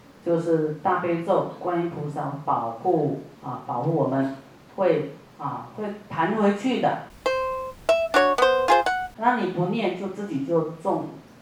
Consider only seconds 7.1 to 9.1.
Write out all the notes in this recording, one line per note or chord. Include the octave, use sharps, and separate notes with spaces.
C5
E5
D4 F#4 C#5
B3 C5
F4 G#4 C5
F#5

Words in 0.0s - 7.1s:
就是大悲咒观音菩萨保护啊，保护我们会。啊，会弹回去的。